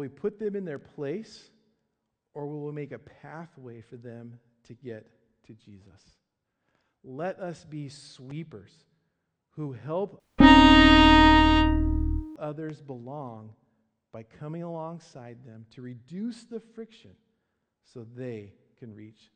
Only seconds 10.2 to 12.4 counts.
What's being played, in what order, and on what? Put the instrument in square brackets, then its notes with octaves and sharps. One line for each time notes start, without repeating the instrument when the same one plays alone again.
[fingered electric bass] D#1 C4 C#4 [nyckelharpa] D#4 A#5